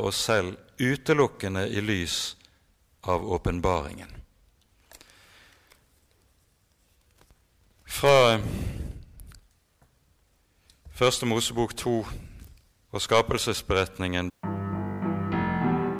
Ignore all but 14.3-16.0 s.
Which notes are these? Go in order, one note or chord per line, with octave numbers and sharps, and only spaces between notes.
G2 E3
G1
G2 E3
F1
E2 B2 G3